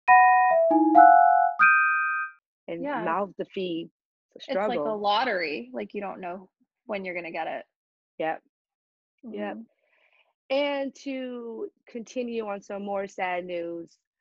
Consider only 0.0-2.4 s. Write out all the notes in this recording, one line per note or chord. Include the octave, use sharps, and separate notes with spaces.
F#5 B5 A#6 D#7
E5
D#4 E4 G#5
F5 F#5 G#5 E6 F#6
D#6 F6 G6 D7 D#7